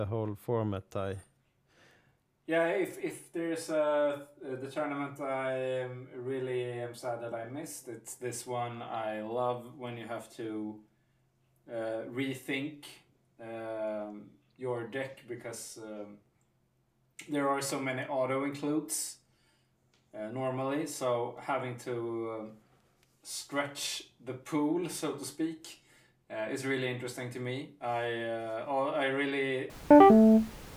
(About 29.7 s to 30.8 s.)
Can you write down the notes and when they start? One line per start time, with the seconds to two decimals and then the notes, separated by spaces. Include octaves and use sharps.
29.91 D4
30.00 G4
30.10 A3